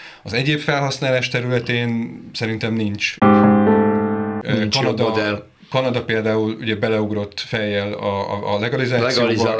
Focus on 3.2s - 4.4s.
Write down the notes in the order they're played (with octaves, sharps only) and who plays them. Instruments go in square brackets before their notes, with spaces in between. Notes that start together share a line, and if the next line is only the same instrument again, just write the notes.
[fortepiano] G#2 G4
G#2
A3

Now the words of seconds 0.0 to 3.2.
Az egyéb felhasználás területén szerintem nincs.